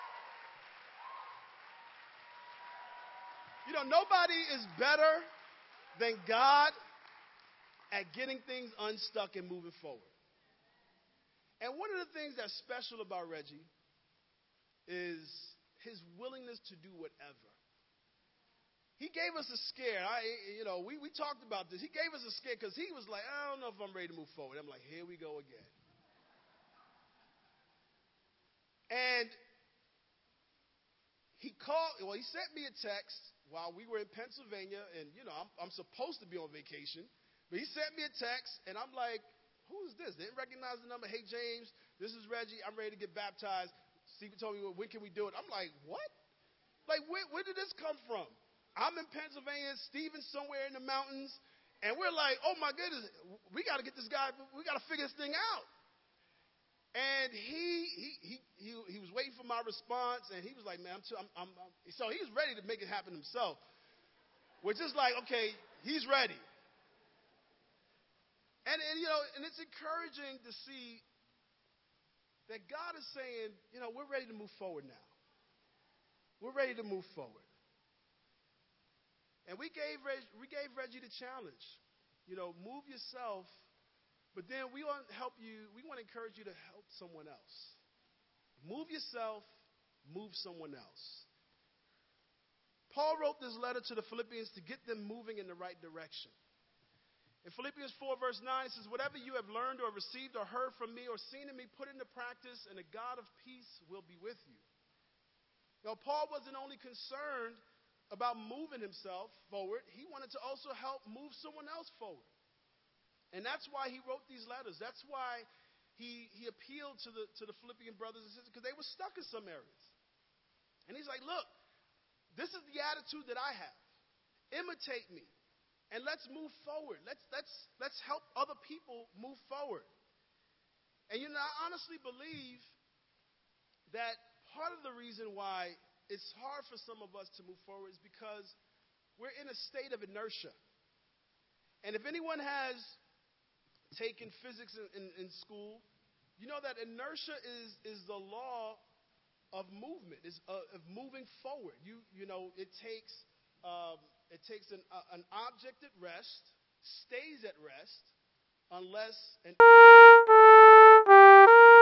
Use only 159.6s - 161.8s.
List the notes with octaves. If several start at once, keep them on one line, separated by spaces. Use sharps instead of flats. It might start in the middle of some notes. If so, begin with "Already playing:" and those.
Already playing: A#4
A4
G4
A#4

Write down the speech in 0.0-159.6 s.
You know, nobody is better than God at getting things unstuck and moving forward. And one of the things that's special about Reggie is his willingness to do whatever. He gave us a scare. I, you know, we, we talked about this. He gave us a scare because he was like, I don't know if I'm ready to move forward. I'm like, here we go again. And he called, well, he sent me a text while we were in Pennsylvania, and, you know, I'm, I'm supposed to be on vacation. But he sent me a text, and I'm like, who's this? Didn't recognize the number. Hey, James, this is Reggie. I'm ready to get baptized. Stephen told me, well, when can we do it? I'm like, what? Like, where, where did this come from? I'm in Pennsylvania, Stephen's somewhere in the mountains, and we're like, oh my goodness, we got to get this guy, we got to figure this thing out. And he, he, he, he, he was waiting for my response, and he was like, man, I'm, too, I'm, I'm, I'm, so he was ready to make it happen himself. We're just like, okay, he's ready. And, and, you know, and it's encouraging to see that God is saying, you know, we're ready to move forward now. We're ready to move forward. And we gave, we gave Reggie the challenge. You know, move yourself, but then we want to help you, we want to encourage you to help someone else. Move yourself, move someone else. Paul wrote this letter to the Philippians to get them moving in the right direction. In Philippians 4, verse 9, it says, Whatever you have learned or received or heard from me or seen in me, put into practice, and the God of peace will be with you. Now, Paul wasn't only concerned about moving himself forward, he wanted to also help move someone else forward. And that's why he wrote these letters. That's why he, he appealed to the, to the Philippian brothers and sisters, because they were stuck in some areas. And he's like, Look, this is the attitude that I have. Imitate me and let's move forward. Let's, let's, let's help other people move forward. And you know, I honestly believe that part of the reason why it's hard for some of us to move forward is because we're in a state of inertia. And if anyone has taken physics in, in, in school, you know that inertia is, is the law of movement, is uh, of moving forward. You, you know, it takes um, it takes an, uh, an object at rest, stays at rest, unless an